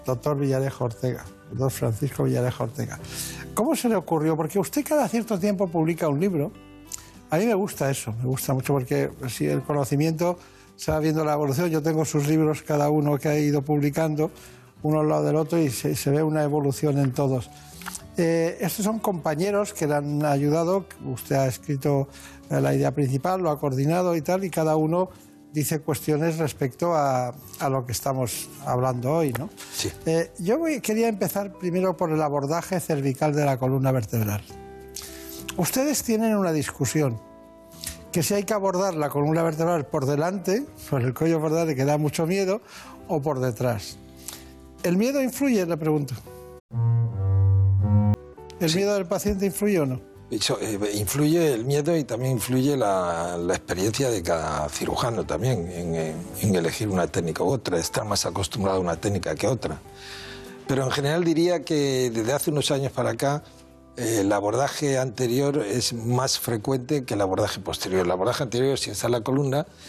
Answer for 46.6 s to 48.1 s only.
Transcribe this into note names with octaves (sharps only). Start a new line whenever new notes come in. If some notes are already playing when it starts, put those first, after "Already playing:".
A#2
G2
G#2